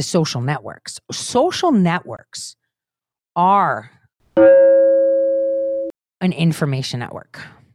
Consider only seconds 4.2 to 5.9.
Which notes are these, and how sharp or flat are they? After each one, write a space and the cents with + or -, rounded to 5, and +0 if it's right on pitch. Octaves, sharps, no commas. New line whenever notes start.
E4 +0 C#5 -35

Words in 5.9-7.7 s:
an information network